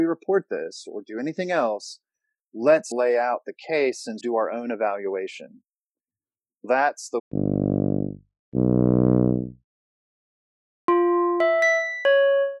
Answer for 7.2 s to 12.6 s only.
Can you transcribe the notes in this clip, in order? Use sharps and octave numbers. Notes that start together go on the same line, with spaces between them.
G1
B1
F4
E5
B6
C#5